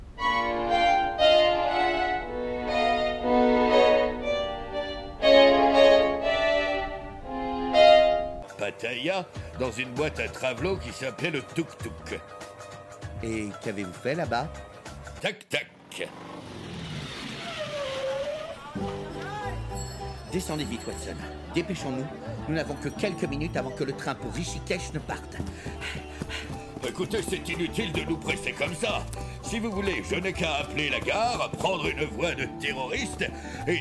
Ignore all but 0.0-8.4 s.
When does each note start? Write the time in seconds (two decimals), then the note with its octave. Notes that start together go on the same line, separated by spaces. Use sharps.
0.19 A#3 D4 F4 G#4 B5 C#6
0.70 F5 G5
1.20 D4 F4 G#4 D#5 F5
1.70 E5 F#5
2.21 B3 D#4 F#4 A4
2.71 D#5 F5
3.21 B3 D#4 F#4 A4
3.71 C#5 D#5
4.22 A#3 D4 G4 D5
4.73 D5
5.22 A3 C#4 F4 G#4 C#5 D#5
5.73 C#5 D#5
6.23 D4 G4 D5 E5
7.24 C4 F4 G#4
7.74 D#5 F5